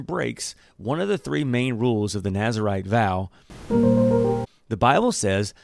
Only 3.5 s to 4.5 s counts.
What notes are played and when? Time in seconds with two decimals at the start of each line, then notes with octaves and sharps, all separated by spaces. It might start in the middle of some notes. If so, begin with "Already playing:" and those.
3.70 A#2 G3 A#3 A#4
3.83 C5
3.97 C5
4.11 A#4
4.24 G4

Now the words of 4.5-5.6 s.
the bible says